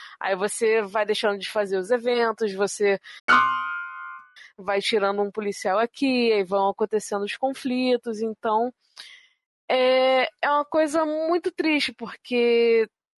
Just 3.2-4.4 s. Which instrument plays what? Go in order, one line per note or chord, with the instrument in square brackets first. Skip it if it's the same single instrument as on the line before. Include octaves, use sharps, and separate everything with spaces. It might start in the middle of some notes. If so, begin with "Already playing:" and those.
[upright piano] C6 D6 D#6 F6 F#6 C#7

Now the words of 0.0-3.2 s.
aí você vai deixando de fazer os eventos, você